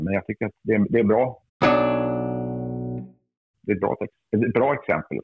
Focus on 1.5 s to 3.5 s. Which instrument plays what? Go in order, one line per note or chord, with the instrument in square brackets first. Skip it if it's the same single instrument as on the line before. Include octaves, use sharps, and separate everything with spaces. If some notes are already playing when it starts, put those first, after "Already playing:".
[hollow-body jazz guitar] B1 F#3 D4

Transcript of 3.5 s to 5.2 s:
Det är ett bra, ett bra exempel.